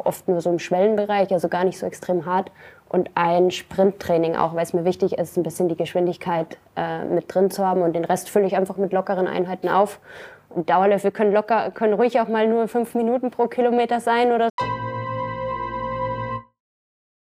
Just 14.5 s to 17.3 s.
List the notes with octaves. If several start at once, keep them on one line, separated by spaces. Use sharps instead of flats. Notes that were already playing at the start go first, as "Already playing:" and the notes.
A1 A#2 C5 B5